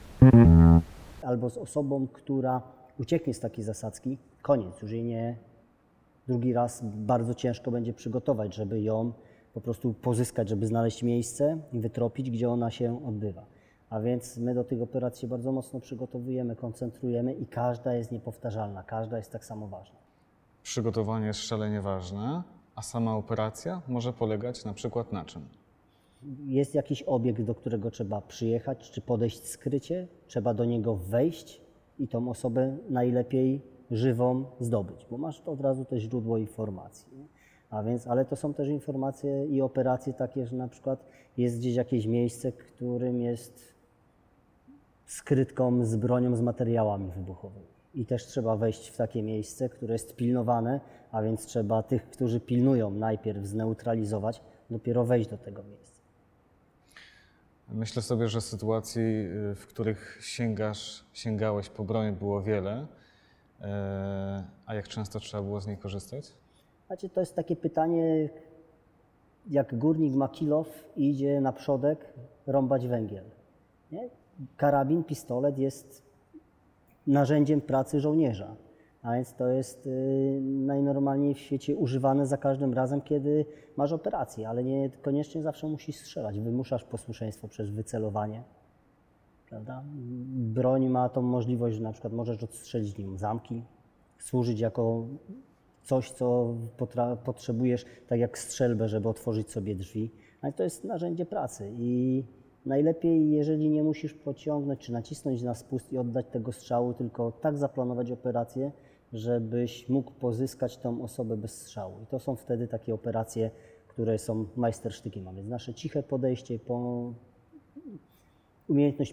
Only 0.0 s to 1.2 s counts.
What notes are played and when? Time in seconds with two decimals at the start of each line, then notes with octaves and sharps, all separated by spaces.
0.22 C3
0.33 A#2
0.44 E2